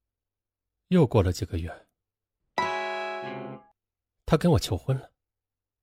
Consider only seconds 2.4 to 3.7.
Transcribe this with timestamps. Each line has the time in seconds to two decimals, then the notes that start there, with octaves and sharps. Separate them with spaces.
2.58 G#3 E4 F#4 C#5 E5 G#5 B5
3.22 C#2 C3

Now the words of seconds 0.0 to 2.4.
又过了几个月，